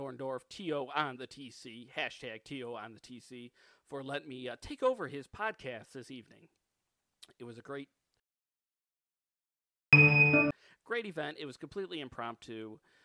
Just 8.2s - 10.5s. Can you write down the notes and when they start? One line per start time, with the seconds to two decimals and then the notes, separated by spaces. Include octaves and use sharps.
9.93 D3 D#7
10.33 D4